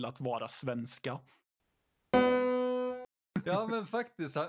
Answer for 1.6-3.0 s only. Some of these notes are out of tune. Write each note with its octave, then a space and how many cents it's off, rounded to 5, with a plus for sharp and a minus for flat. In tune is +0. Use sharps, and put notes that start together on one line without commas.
B3 +25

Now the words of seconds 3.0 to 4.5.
Ja men faktiskt, han,